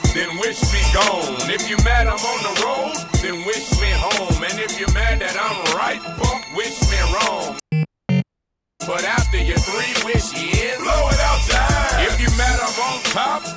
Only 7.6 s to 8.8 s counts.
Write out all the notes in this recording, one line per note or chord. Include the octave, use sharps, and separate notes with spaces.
D#3
C#3 F#3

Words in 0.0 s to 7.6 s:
then wish me gone. If you mad I'm on the road, then wish me home. And if you're mad that I'm right, wish me wrong.